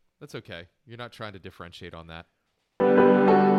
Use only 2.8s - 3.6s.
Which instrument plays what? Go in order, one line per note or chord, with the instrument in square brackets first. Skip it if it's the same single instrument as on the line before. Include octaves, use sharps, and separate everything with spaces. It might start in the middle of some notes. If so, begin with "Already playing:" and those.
Already playing: [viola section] D3 G3 B3 [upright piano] G4 B4
[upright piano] G4 B4
F#4 A4